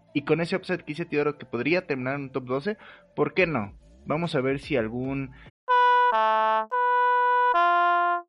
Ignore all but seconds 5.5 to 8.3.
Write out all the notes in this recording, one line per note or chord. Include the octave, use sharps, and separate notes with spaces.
B4
A3
B4
F4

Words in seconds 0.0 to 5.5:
Y con ese upset que hice Teodoro que podría terminar en un top 12, ¿por qué no? Vamos a ver si algún